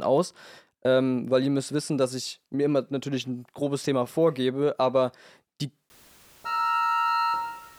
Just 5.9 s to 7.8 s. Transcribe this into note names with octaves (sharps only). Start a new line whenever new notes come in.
A#5 E6 F6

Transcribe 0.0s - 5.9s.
aus. Ähm, weil ihr müsst wissen, dass ich mir immer natürlich ein grobes Thema vorgebe, aber die